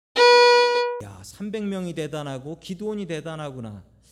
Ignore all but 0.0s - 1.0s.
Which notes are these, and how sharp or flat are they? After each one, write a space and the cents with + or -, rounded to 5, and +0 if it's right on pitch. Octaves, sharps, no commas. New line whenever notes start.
B4 -30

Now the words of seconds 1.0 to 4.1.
야 300명이 대단하고 기도원이 대단하구나.